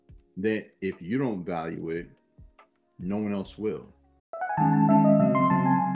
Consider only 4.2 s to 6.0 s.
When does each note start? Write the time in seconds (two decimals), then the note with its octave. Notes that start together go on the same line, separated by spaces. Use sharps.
4.33 E5
4.41 F#5
4.49 G#5
4.57 D#3 G#3 C#4 A5
4.73 A5
4.89 D#3 G#3 C#4 E5
5.04 D#5
5.20 C#3 F#3 C4 E5
5.35 C6
5.50 C#3 F#3 C4 A5
5.66 G#5